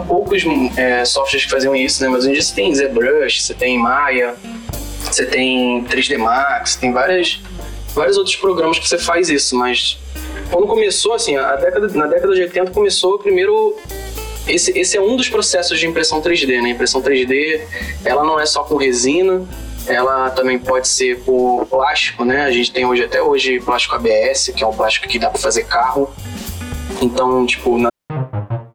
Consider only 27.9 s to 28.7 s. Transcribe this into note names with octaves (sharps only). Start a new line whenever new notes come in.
D#3
C3
G#2
A#2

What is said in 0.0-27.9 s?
poucos é, softwares que faziam isso, né? mas hoje você tem ZBrush, você tem Maya, você tem 3D Max, tem várias, vários outros programas que você faz isso, mas quando começou, assim, a década, na década de 80 começou primeiro. Esse, esse é um dos processos de impressão 3D, né? Impressão 3D, ela não é só com resina, ela também pode ser por plástico, né? A gente tem hoje, até hoje, plástico ABS, que é um plástico que dá para fazer carro. Então, tipo, na